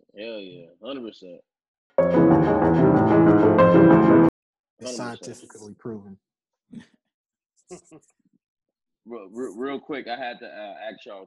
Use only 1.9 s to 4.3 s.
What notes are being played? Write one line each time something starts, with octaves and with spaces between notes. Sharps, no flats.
F2 C#5
C#3 E3 G#3 B3
D#2
D#3 G#3
E2
C3 D#3 G3
A2
E3 G#3
G#2
F3 A3
F2 C5
C#3 E3 G3
D2
C3 E3 G#3 B3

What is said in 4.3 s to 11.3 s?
It's 100%. scientifically proven. Real, real, real quick, I had to uh, ask y'all.